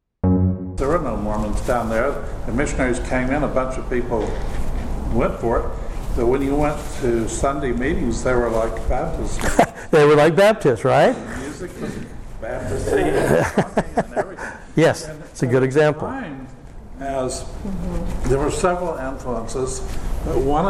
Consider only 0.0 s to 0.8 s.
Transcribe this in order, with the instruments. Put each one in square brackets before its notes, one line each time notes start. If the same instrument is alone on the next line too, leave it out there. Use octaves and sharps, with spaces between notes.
[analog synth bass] F#2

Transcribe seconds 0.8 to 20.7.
There were no Mormons down there. The missionaries came in, a bunch of people went for it. So when you went to Sunday meetings, they were like Baptists. they were like Baptists, right? The music was Baptist and everything. Yes, and it's a good example. As there were several influences, but one